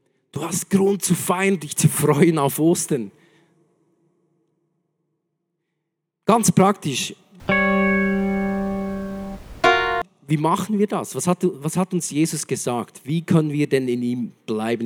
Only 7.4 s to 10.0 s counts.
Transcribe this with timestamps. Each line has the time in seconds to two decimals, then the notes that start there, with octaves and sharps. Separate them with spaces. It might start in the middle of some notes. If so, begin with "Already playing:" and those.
7.49 G3 C#5
9.64 F4 F#4 A#4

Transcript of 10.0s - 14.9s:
wie machen wir das? Was hat, was hat uns Jesus gesagt? Wie können wir denn in ihm bleiben?